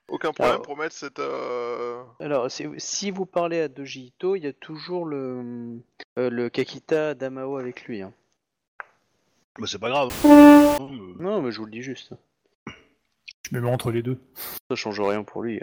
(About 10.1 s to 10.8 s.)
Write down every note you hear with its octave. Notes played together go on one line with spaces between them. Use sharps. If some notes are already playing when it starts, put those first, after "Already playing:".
D4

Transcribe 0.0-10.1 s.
aucun problème Alors- pour mettre cette. euh, Alors, si, vous parlez à Doji Ito, il y a toujours le, euh, le Kakita Damao avec lui. hein. Bah, c'est pas grave.